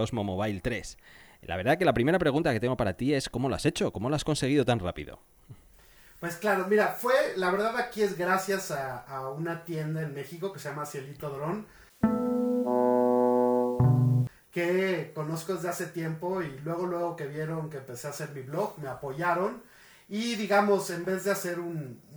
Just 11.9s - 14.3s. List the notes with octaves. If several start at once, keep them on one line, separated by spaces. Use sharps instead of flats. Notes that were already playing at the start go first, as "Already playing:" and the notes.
A3 B3
B2
B2 D3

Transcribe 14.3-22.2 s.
que conozco desde hace tiempo y luego, luego que vieron que empecé a hacer mi blog, me apoyaron y digamos, en vez de hacer un,